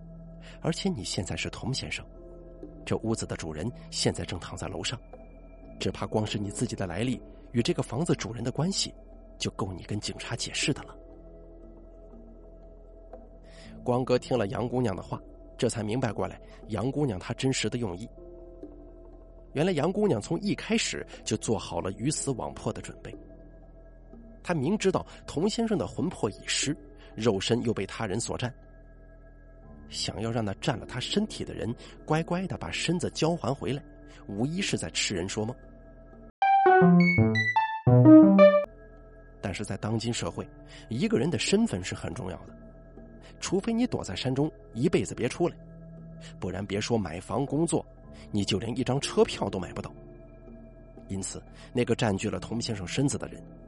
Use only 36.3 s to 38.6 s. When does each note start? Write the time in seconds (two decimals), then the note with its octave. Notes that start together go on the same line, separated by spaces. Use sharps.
36.42 G5
36.66 F#4
36.81 F3
37.00 C#7
37.18 A2
37.35 B6
37.56 A5
37.87 B2
38.05 D#4
38.23 G3
38.39 D5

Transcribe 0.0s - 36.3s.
而且你现在是童先生，这屋子的主人现在正躺在楼上，只怕光是你自己的来历与这个房子主人的关系，就够你跟警察解释的了。光哥听了杨姑娘的话，这才明白过来杨姑娘她真实的用意。原来杨姑娘从一开始就做好了鱼死网破的准备，她明知道童先生的魂魄已失，肉身又被他人所占。想要让那占了他身体的人乖乖的把身子交还回来，无疑是在痴人说梦。